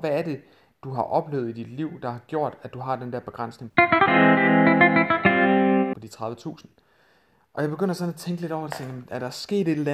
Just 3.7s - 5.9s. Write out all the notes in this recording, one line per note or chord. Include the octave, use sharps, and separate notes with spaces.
F4
E4
G4
E3 G#3 C4 F4
G4
E4
F4
E4
E4
G3 C4 F4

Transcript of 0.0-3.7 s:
Hvad er det, du har oplevet i dit liv, der har gjort, at du har den der begrænsning